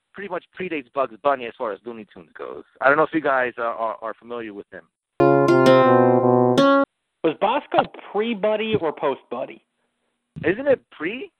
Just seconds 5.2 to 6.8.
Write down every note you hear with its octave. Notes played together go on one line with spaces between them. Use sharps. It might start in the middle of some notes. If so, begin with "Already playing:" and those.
Already playing: C#3 F4
C3 F4
C4
B2
B2
C#4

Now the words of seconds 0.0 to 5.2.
pretty much predates Bugs Bunny as far as Looney Tunes goes. I don't know if you guys are, are, are familiar with him.